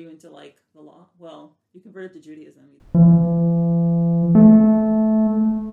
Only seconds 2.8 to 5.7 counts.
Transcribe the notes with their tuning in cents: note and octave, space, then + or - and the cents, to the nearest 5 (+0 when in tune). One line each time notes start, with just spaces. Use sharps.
E3 +45
A3 -15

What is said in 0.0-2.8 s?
Are you into like the law? Well, you converted to Judaism. You